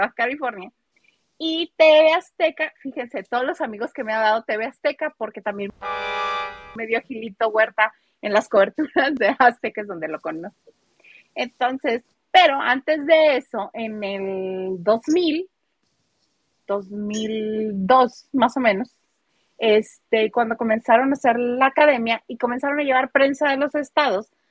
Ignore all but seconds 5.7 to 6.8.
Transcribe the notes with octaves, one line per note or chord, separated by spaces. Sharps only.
G3 G#3 G#4 B4 D6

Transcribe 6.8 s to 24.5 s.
me dio Gilito Huerta en las coberturas de Azteca, es donde lo conozco. Entonces, pero antes de eso, en el 2000, 2002 más o menos, este, cuando comenzaron a hacer la academia y comenzaron a llevar prensa de los estados